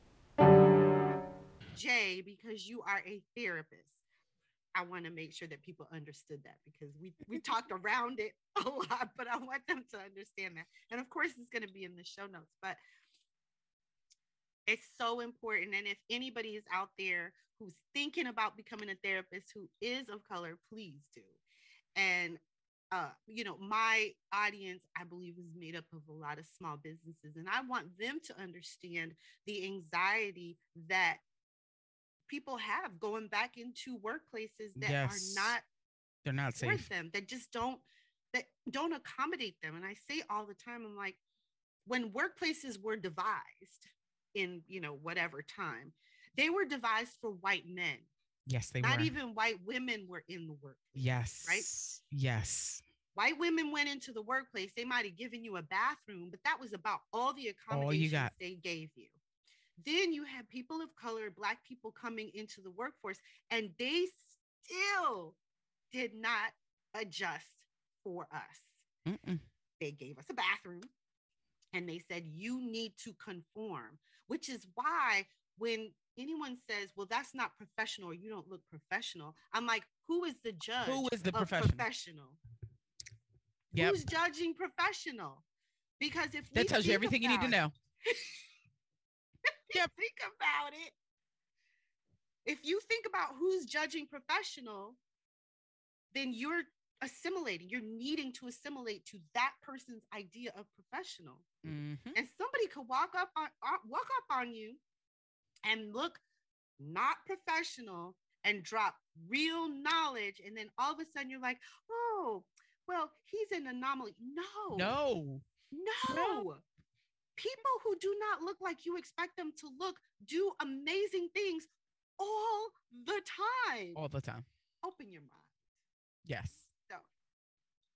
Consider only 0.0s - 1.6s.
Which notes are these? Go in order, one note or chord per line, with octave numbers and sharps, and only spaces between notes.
F#2 D3 G3 D4